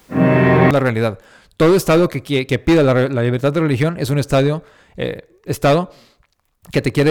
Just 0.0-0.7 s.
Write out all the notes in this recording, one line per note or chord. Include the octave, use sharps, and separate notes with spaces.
F2 C3 D#3 F#3